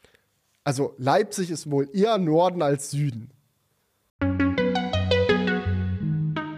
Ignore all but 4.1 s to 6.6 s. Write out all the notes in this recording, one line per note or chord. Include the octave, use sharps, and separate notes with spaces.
F#2 C#4
C#4
F#3 B3 B4
F#5
F#2 D#5
B4
F#3 B3 G#4
F#4
F#2
D#3 G#3
D#4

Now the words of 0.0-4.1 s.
Also Leipzig ist wohl eher Norden als Süden.